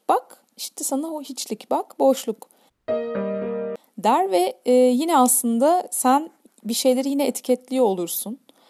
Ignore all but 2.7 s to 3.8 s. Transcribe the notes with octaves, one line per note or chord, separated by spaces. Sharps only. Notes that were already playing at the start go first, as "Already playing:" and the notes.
A#3 D#5
G3
A#3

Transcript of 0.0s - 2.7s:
Bak işte sana o hiçlik bak boşluk